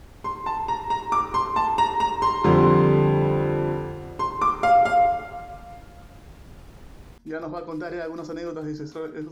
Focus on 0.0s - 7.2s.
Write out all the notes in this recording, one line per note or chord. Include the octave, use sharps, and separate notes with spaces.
C6
A5
A#5
A#5
D6
C6
A5
A#5
A#5
C6
F2 D3 G3
C6
D6
F5
F5